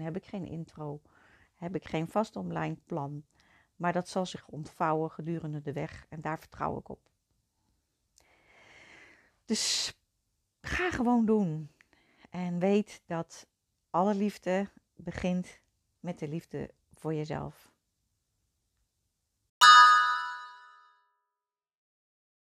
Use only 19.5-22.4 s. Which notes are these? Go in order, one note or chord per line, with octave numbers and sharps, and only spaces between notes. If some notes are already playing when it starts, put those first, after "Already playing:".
B5 D#6 E6 F#6 G#6 A6